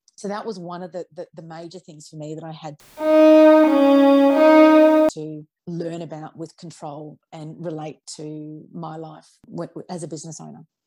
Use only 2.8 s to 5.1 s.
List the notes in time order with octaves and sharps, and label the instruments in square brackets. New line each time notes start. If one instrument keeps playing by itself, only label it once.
[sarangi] D#4
C#4
D#4